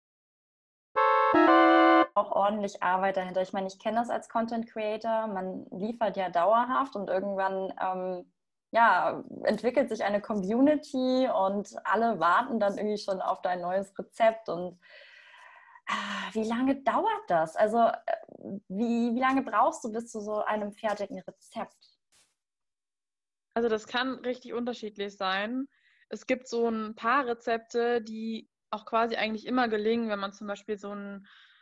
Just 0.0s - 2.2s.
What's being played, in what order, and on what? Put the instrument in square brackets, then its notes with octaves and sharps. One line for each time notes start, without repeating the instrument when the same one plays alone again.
[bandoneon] A4 C5 C#5
[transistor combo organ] D#4 F4 [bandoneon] E5 G#5 A#5
[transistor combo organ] E4 F#5 [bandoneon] C5 D5 C6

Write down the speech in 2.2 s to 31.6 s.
auch ordentlich Arbeit dahinter. Ich meine, ich kenne das als Content Creator. Man liefert ja dauerhaft und irgendwann ähm, ja, entwickelt sich eine Community und alle warten dann irgendwie schon auf dein neues Rezept. Und ah, wie lange dauert das? Also, äh, wie, wie lange brauchst du bis zu so einem fertigen Rezept? Also, das kann richtig unterschiedlich sein. Es gibt so ein paar Rezepte, die auch quasi eigentlich immer gelingen, wenn man zum Beispiel so ein